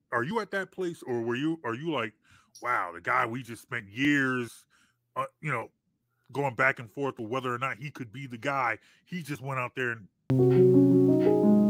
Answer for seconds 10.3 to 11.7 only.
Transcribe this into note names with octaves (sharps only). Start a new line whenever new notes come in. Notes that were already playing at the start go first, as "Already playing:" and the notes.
Already playing: C3
F#4
F#3
C#4
F#3
D#4
G#4
G#3